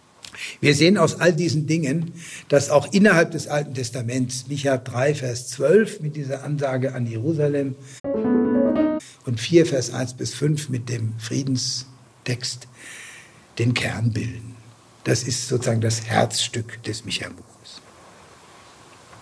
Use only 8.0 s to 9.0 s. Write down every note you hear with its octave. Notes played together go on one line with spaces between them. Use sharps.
C#4
A3
B3
A3
B3
C#4
D#4
D#4